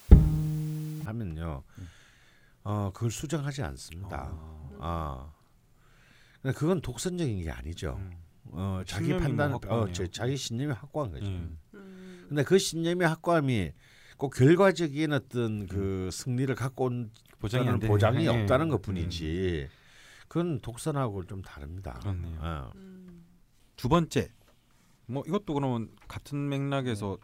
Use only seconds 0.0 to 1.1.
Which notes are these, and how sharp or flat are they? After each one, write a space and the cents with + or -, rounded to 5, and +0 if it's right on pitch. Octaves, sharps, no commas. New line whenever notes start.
D#3 -20